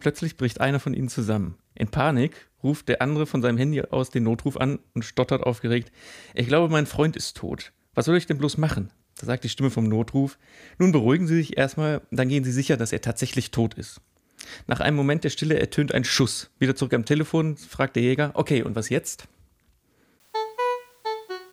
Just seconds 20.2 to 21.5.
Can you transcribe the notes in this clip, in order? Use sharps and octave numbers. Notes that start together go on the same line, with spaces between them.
A4
B4
A4
F#4